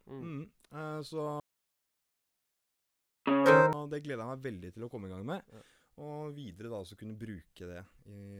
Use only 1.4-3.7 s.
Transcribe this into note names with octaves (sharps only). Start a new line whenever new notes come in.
C#3 C#4
D#3 A4 A#4 C5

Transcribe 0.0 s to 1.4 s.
Mm. Mm. så